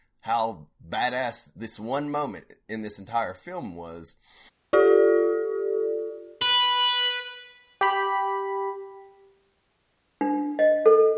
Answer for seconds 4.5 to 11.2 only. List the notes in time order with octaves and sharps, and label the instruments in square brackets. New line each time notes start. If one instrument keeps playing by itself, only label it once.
[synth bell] F4 G4 A4 D5
[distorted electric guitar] B4
[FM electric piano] G4 B5
[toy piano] D4
D#5
A4